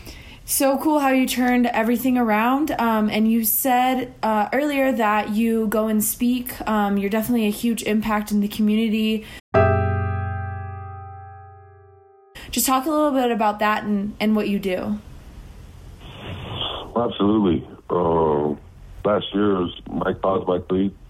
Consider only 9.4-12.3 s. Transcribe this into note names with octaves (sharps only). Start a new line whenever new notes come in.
F#2 A#2 G4 G#4 E5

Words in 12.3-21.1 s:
Just talk a little bit about that and, and what you do. Absolutely. Um, last year was my cause, my plea.